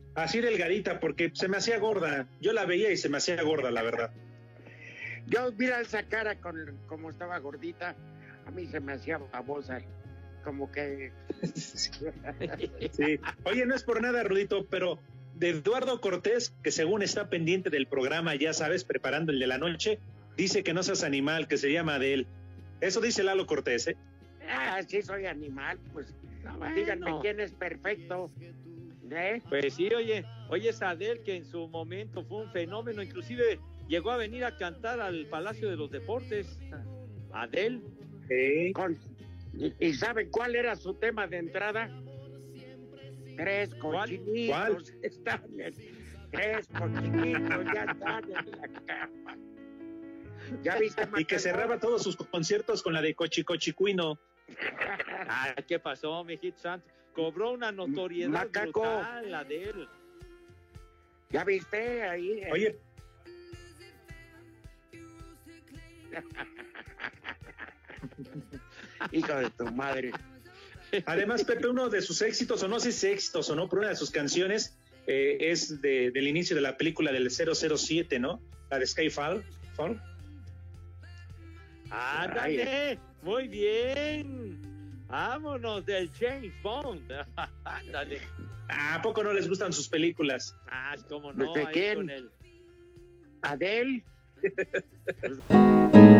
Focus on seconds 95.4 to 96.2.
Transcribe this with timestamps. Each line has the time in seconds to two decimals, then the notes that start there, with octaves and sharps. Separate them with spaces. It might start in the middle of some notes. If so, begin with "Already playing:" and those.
95.50 D#3 G#3 B3 F#4
95.93 A2 G#3 B3 D#4